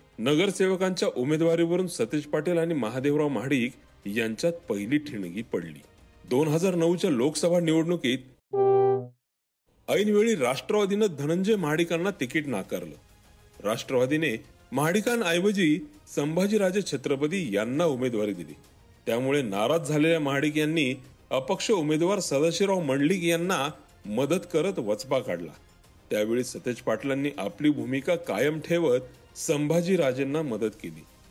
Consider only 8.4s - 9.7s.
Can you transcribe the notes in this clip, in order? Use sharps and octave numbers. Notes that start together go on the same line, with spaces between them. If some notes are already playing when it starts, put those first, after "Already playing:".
B2 G4